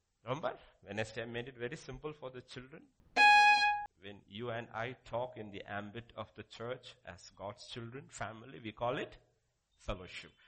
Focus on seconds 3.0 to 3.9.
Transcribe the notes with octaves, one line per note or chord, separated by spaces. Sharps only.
G#5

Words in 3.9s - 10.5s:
When you and I talk in the ambit of the church as God's children, family, we call it fellowship.